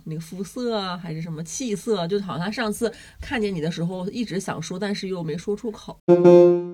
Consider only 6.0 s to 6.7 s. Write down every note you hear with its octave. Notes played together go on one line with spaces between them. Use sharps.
F3
F3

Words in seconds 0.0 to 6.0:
那个肤色啊，还是什么气色，就好像他上次看见你的时候一直想说，但是又没说出口。